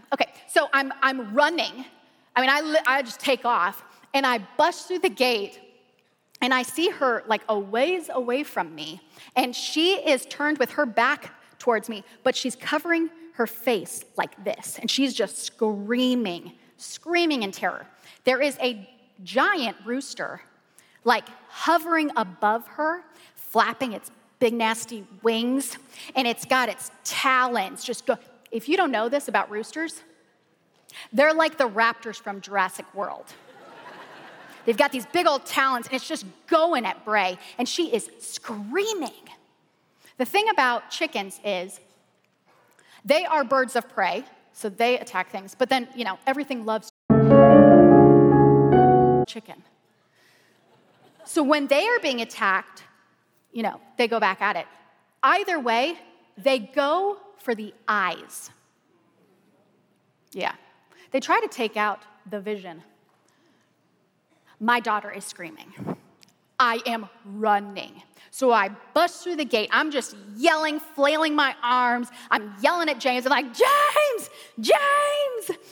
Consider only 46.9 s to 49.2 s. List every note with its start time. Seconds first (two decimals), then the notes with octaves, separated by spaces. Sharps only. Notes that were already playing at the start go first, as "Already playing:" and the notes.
47.10 C#3 A3 A4
47.30 C#4 C#5
47.42 F5
47.50 G#3 D4 D5
47.71 F4 F5
47.91 C#3 G#4 G#5
48.31 C#3 G#4 G#5
48.72 B3 F#4 F#5